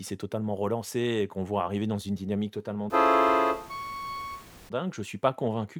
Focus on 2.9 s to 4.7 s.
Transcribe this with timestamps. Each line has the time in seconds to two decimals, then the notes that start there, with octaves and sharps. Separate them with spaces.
2.92 C#4 E4 F4 G#4 A4 C5
3.70 C#6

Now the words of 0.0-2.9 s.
s'est totalement relancé et qu'on voit arriver dans une dynamique totalement